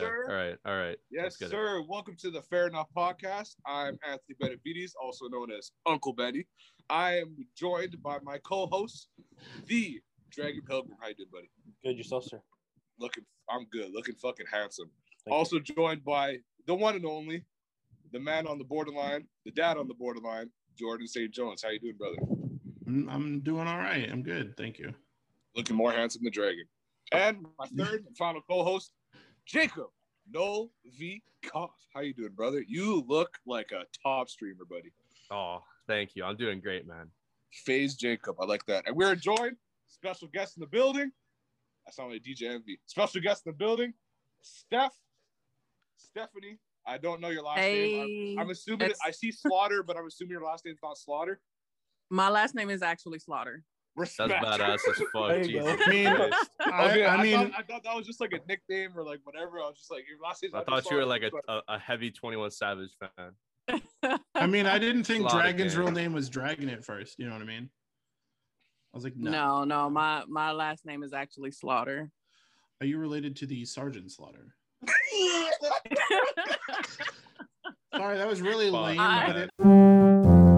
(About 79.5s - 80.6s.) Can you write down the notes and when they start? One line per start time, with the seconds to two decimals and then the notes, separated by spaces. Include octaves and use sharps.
79.62 G3
80.25 F2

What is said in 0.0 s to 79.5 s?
sir. All right, all right. Yes, Let's it. sir. Welcome to the Fair Enough Podcast. I'm Anthony Benavides, also known as Uncle Benny. I am joined by my co-host, the Dragon Pilgrim. How you doing, buddy? Good yourself, sir. Looking, I'm good. Looking fucking handsome. Thank also joined by the one and only, the man on the borderline, the dad on the borderline, Jordan St. Jones. How you doing, brother? I'm, I'm doing all right. I'm good. Thank you. Looking more handsome than Dragon. And my third and final co-host, Jacob No V Koff. How you doing, brother? You look like a top streamer, buddy. Oh, thank you. I'm doing great, man. FaZe Jacob. I like that. And we're joined, special guest in the building. I sound like DJ Envy. Special guest in the building, Steph, Stephanie. I don't know your last name. I'm, I'm assuming it's- I see Slaughter, but I'm assuming your last name's not Slaughter. My last name is actually Slaughter. Respect. That's badass as fuck. There you go. Jesus I mean, I, Okay, I I, mean, thought, I thought that was just like a nickname or like whatever. I was just like, your last name's I thought you were like a, a, a heavy 21 Savage fan. I mean, I didn't think Slaughter Dragon's King. real name was Dragon at first. You know what I mean? I was like, no. No. no, my my last name is actually Slaughter. Are you related to the Sergeant Slaughter? Sorry, that was really Fuck, lame. I- but it,